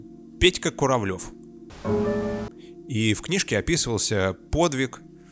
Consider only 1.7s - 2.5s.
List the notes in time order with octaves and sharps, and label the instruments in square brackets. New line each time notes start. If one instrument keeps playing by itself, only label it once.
[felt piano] B1 A2 G#3 [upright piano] C#5
[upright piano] D5
D5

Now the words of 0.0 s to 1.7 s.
«Петька Куравлев».